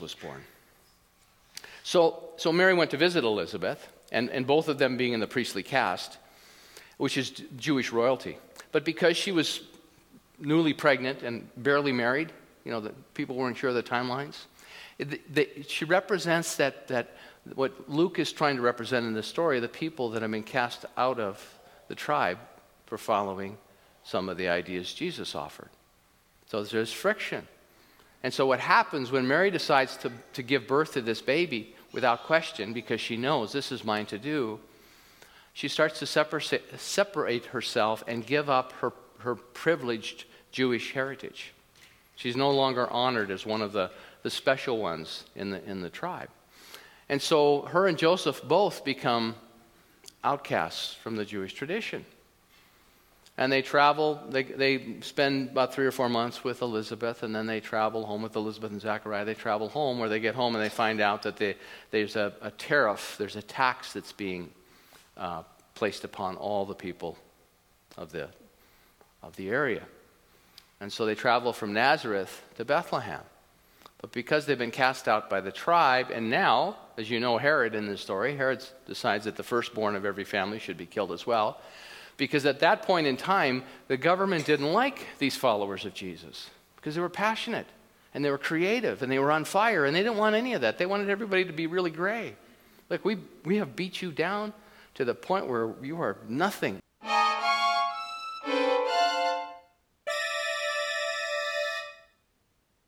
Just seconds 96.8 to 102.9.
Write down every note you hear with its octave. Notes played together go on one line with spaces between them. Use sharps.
A3 A4 D#5 G#5 A#5
F5 G#5 C#6 F6
E6
C#4 D4 A4 B4 C5 G5
C5 F5 A5 F#6
D5 E5 A6 A#6 D#7